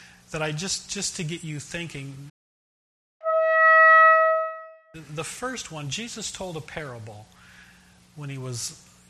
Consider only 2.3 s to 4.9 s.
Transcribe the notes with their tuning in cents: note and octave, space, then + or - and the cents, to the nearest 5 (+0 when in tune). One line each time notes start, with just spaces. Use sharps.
E5 -45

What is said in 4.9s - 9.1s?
The first one, Jesus told a parable when he was